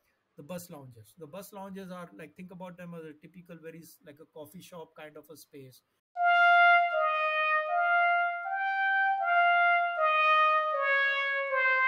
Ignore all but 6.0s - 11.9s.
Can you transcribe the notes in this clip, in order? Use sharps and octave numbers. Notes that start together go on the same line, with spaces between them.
F5
D#5
F5
G5
F5
D#5
C#5
C5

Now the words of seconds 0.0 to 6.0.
the bus lounges. The bus lounges are like think about them as a typical very like a coffee shop kind of a space